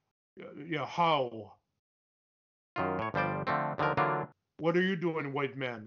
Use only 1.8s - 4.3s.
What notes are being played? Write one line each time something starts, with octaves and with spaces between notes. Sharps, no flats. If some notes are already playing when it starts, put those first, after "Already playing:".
F#2 D#3 F4
A2 C#5
G1 F3 G3 C5 D5
D3 F3 A3 C4
D#2 D3 D#3 F3 A#4
D3 E3 F#3 A#3 D4 F4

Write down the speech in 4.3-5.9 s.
What are you doing, white man?